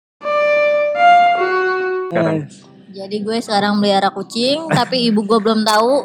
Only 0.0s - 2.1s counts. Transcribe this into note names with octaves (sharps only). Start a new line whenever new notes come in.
D5
F5
F#4